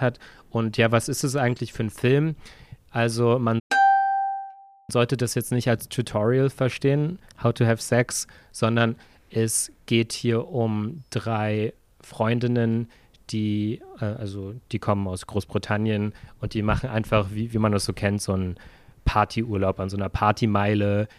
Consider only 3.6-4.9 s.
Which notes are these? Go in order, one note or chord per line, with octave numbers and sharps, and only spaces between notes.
G5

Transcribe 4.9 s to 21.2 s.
sollte das jetzt nicht als Tutorial verstehen, How to Have Sex, sondern es geht hier um drei Freundinnen, die, äh, also die kommen aus Großbritannien und die machen einfach, wie, wie man das so kennt, so ein Partyurlaub an so einer Partymeile.